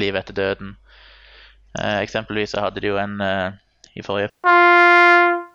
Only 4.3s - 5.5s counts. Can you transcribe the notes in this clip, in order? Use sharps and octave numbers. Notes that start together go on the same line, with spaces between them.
F4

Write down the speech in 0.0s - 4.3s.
liv etter døden. Eh, eksempelvis så hadde de jo en eh, i forrige